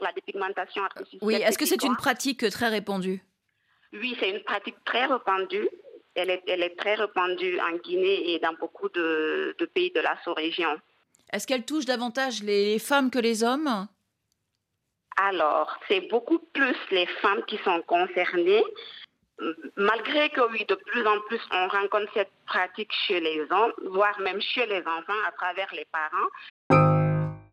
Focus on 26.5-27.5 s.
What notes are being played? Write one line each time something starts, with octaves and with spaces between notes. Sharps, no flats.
G#1 C5 D#6 E6 D7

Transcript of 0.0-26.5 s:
la dépigmentation artificielle. Oui, est-ce que c'est une pratique très répandue? Oui, c'est une pratique très répandue. Elle est, elle est très répandue en Guinée et dans beaucoup de, de pays de la sous-région. Est-ce qu'elle touche davantage les femmes que les hommes? Alors, c'est beaucoup plus les femmes qui sont concernées, malgré que oui, de plus en plus, on rencontre cette pratique chez les hommes, voire même chez les enfants à travers les parents,